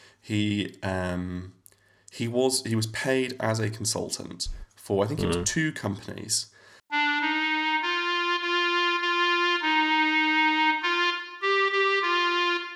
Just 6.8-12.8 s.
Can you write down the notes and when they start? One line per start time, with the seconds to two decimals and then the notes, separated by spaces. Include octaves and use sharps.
6.91 D4
7.21 D#4
7.82 F4
8.41 F4
9.01 F4
9.62 D#4
10.82 F4
11.42 G4
11.72 G4
12.02 F4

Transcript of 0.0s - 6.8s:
he um, he was he was paid as a consultant for I think it was two companies,